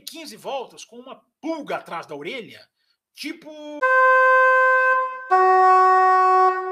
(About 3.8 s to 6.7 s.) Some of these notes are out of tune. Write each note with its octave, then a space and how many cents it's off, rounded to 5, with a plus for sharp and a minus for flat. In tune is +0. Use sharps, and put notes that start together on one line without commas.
C5 -20
F#4 +10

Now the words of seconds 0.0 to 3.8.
15 voltas com uma pulga atrás da orelha, tipo,